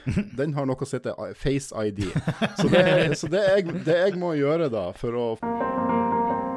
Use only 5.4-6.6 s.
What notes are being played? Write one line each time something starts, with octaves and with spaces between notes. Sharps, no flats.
A#3
C4
A#3
A#3
A#3
C4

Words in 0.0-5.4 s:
Den har noe som heter i- Face ID. Så, det, så det, jeg, det jeg må gjøre da, for å